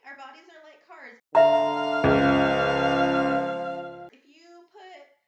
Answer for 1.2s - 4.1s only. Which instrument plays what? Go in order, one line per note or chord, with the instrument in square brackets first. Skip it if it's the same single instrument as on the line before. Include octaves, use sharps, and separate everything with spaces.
[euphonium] D3 [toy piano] E5 A#5 [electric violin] F5
[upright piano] C#2 [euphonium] F3